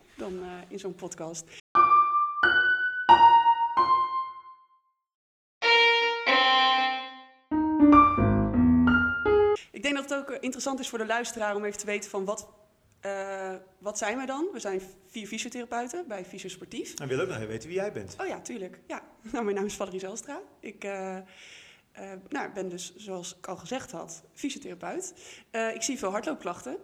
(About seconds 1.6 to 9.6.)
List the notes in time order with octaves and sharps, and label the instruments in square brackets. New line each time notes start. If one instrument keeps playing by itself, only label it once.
[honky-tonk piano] D6
F#6
A#5
C6
[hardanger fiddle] A#4
C4
[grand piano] D#4
D4
D6
G#1
E2
F6
G#4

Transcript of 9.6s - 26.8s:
Ik denk dat het ook eh, interessant is voor de luisteraar om even te weten van wat, eh, wat zijn wij dan? We zijn vier fysiotherapeuten bij Fysio Sportief. En wil ook nog even weten wie jij bent. Oh ja, tuurlijk. Ja. Nou, mijn naam is Valerie Zelstra. Ik eh, eh, nou, ben dus, zoals ik al gezegd had, fysiotherapeut. Ik zie veel hardloopklachten.